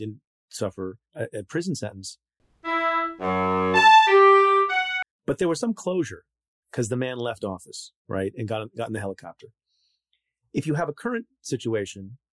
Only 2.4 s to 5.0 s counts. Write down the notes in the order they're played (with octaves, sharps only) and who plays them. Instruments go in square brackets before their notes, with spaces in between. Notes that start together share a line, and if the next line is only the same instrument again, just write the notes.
[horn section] E4
F#2
A5
G4
F#5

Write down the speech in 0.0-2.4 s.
didn't suffer a, a prison sentence,